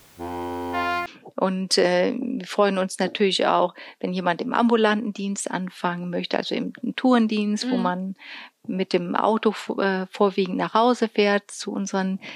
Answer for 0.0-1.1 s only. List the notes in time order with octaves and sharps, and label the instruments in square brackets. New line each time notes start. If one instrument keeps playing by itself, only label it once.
[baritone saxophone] F2
[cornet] F4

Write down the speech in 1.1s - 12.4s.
Und äh, wir freuen uns natürlich auch, wenn jemand im ambulanten Dienst anfangen möchte, also im, im Tourendienst, mhm. wo man mit dem Auto äh, vorwiegend nach Hause fährt zu unseren